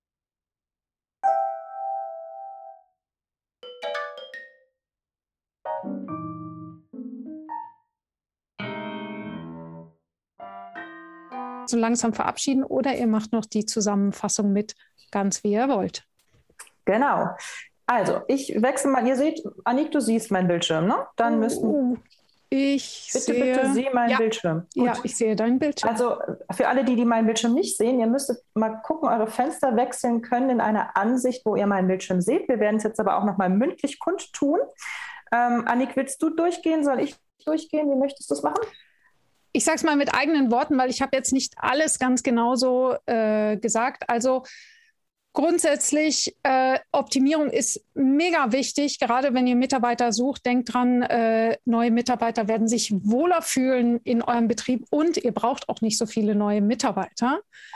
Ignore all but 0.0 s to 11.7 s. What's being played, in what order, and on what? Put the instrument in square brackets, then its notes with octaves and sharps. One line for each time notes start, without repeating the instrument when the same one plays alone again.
[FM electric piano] E5 F#5 G5
[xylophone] B4
B4 D5 E5 G#5 D7 F#7
D6 D#6 F#6 G#6 A6 C#7
C5
A#6
[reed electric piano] C#5 D#5 F#5 G#5 A#5
G3 A#3 B3 C#4 D4
G2 A#2 E3 D#4 D6
A3 B3 C4
D#4
A5 A#5
[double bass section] C3 [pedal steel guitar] G#3 A3 D#4
[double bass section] E2
[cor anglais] G3 [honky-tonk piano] F5
[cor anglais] F3 [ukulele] E4 [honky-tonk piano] G6 A#6
[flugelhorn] B3 [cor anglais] F4 [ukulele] G5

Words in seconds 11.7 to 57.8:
so langsam verabschieden oder ihr macht noch die Zusammenfassung mit, ganz wie ihr wollt. Genau. Also, ich wechsle mal. Ihr seht, Anik, du siehst meinen Bildschirm, ne? Dann oh, müssten. Ich bitte, sehe, bitte sieh meinen ja, Bildschirm. Gut. Ja, ich sehe deinen Bildschirm. Also für alle, die, die meinen Bildschirm nicht sehen, ihr müsstet mal gucken, eure Fenster wechseln können in einer Ansicht, wo ihr meinen Bildschirm seht. Wir werden es jetzt aber auch nochmal mündlich kundtun. Ähm, Annik, willst du durchgehen? Soll ich durchgehen? Wie möchtest du es machen? Ich sage es mal mit eigenen Worten, weil ich habe jetzt nicht alles ganz genauso äh, gesagt. Also Grundsätzlich, äh, Optimierung ist mega wichtig. Gerade wenn ihr Mitarbeiter sucht, denkt dran, äh, neue Mitarbeiter werden sich wohler fühlen in eurem Betrieb und ihr braucht auch nicht so viele neue Mitarbeiter.